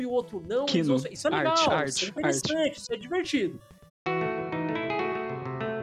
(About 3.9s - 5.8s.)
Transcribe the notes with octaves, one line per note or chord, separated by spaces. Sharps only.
E3 F#4
A3
E3
E3 D#4
A3
E4
C3
G#4
A3 F#4
A3
C3
C3
A3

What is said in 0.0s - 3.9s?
e o outro não. Isso, isso é legal, arte, isso arte, é interessante, isso é divertido.